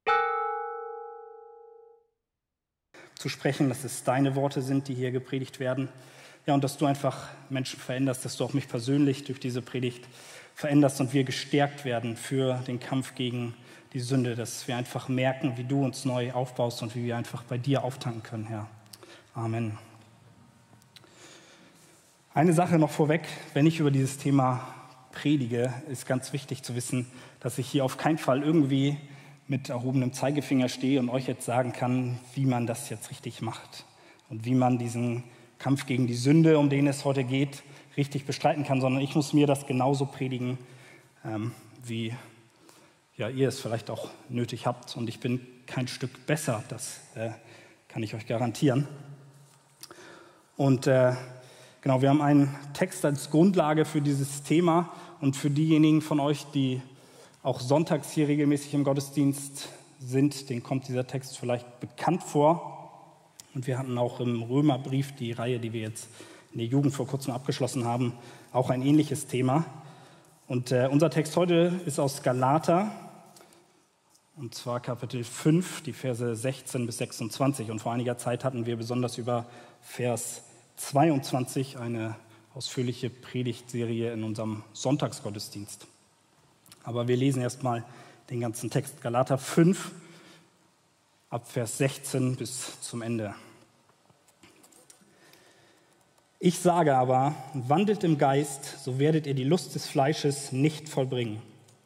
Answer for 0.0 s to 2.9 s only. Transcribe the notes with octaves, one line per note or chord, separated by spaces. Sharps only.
A4 A#4 G5 G#5 E6 F#6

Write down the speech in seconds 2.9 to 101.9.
zu sprechen, dass es deine Worte sind, die hier gepredigt werden. Ja, und dass du einfach Menschen veränderst, dass du auch mich persönlich durch diese Predigt veränderst und wir gestärkt werden für den Kampf gegen die Sünde, dass wir einfach merken, wie du uns neu aufbaust und wie wir einfach bei dir auftanken können, Herr. Amen. Eine Sache noch vorweg, wenn ich über dieses Thema predige, ist ganz wichtig zu wissen, dass ich hier auf keinen Fall irgendwie mit erhobenem Zeigefinger stehe und euch jetzt sagen kann, wie man das jetzt richtig macht und wie man diesen Kampf gegen die Sünde, um den es heute geht, richtig bestreiten kann, sondern ich muss mir das genauso predigen, ähm, wie ja, ihr es vielleicht auch nötig habt. Und ich bin kein Stück besser, das äh, kann ich euch garantieren. Und äh, genau, wir haben einen Text als Grundlage für dieses Thema und für diejenigen von euch, die auch sonntags hier regelmäßig im Gottesdienst sind, denen kommt dieser Text vielleicht bekannt vor. Und wir hatten auch im Römerbrief, die Reihe, die wir jetzt in der Jugend vor kurzem abgeschlossen haben, auch ein ähnliches Thema. Und äh, unser Text heute ist aus Galater, und zwar Kapitel 5, die Verse 16 bis 26. Und vor einiger Zeit hatten wir besonders über Vers 22 eine ausführliche Predigtserie in unserem Sonntagsgottesdienst. Aber wir lesen erstmal den ganzen Text. Galater 5, ab Vers 16 bis zum Ende. Ich sage aber, wandelt im Geist, so werdet ihr die Lust des Fleisches nicht vollbringen.